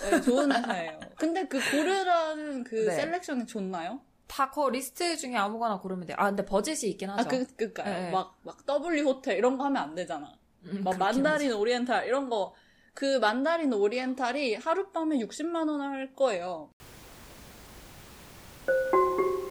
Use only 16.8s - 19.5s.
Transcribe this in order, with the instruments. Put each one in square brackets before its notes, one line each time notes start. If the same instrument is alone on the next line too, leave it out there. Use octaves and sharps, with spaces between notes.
[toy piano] C5
F#4
G4